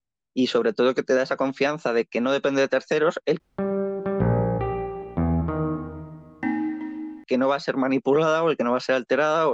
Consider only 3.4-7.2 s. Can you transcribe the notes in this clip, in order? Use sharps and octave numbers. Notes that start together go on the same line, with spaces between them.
G3
G3
A#1
G4
E2
D#3
A#3 C4 D#4
D#4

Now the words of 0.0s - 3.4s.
y sobre todo que te da esa confianza de que no depende de terceros el